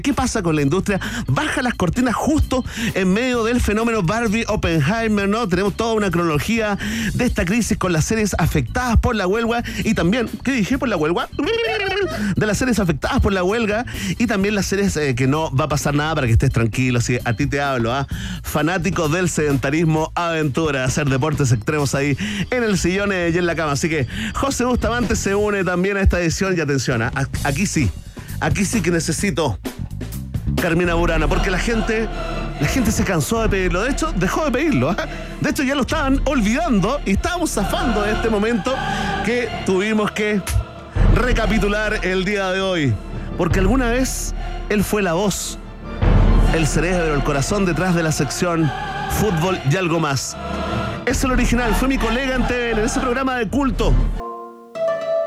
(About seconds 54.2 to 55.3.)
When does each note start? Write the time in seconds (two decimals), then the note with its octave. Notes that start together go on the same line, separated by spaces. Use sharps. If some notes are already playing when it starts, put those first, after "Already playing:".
Already playing: A#3 F4
54.75 E5
54.88 D5
55.01 E5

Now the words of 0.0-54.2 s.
¿Qué pasa con la industria? Baja las cortinas justo en medio del fenómeno Barbie Oppenheimer, ¿no? Tenemos toda una cronología de esta crisis con las series afectadas por la huelga y también, ¿qué dije por la huelga? De las series afectadas por la huelga y también las series eh, que no va a pasar nada para que estés tranquilo, a ti te hablo, ¿ah? Fanático del sedentarismo, aventura, hacer deportes extremos ahí en el sillón y en la cama. Así que José Bustamante se une también a esta edición y atención, ¿ah? aquí sí, aquí sí que necesito Carmina Burana, porque la gente, la gente se cansó de pedirlo. De hecho, dejó de pedirlo. ¿ah? De hecho, ya lo estaban olvidando y estábamos zafando de este momento que tuvimos que recapitular el día de hoy. Porque alguna vez él fue la voz el cerebro, el corazón detrás de la sección fútbol y algo más. Es el original, fue mi colega en TVN, en ese programa de culto,